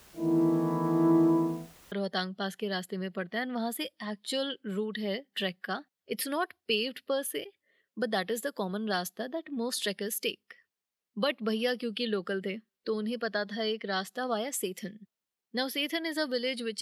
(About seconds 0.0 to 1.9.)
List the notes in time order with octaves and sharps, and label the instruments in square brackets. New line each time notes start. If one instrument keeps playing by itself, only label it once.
[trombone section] D#3 E3 A3 B3 E4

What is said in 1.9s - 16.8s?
Rohtang pass के रास्ते में पड़ता है and वहाँ से एक्चुअल रूट है ट्रैक का. It's not paved per se but that is the common rasta that most trekkers take but भैया क्योंकि लोकल थे तो उन्हें पता था एक रास्ता via Sethan now Sethan is a village which